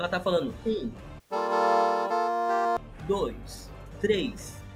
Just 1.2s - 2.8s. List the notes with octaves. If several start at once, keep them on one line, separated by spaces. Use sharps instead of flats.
G3 A#3 F4 A4
A4
A#3 F4 A4
G4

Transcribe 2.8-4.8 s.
dois, três,